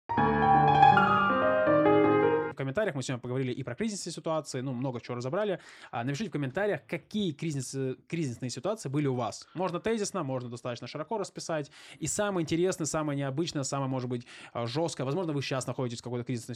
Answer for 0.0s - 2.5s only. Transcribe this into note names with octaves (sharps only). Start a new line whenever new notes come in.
A#5
D2 G#5
G5
D3
G#5
G5
G#5
G3 F6
D#6
D6
C4
D#5
D#3 D5
G#4
C4 G#4
A#4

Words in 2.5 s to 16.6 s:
в комментариях, мы сегодня поговорили и про кризисные ситуации, ну, много чего разобрали. А, напишите в комментариях, какие кризисы, кризисные ситуации были у вас. Можно тезисно, можно достаточно широко расписать. И самое интересное, самое необычное, самое, может быть, э, жесткое, возможно, вы сейчас находитесь в какой-то кризисной